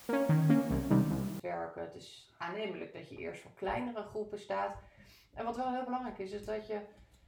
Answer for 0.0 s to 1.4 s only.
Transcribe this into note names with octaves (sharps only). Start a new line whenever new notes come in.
A#3 C#4
D#3
A#3 C#4
C2
C3 D#3 G3
C2